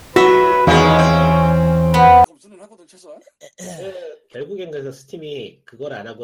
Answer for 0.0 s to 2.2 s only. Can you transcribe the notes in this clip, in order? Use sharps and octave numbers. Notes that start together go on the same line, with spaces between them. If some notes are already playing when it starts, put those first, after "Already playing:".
F#3 F#4 B4 E5
E2 D#3 G#3 B3 C#4 F5
C4
B3 B4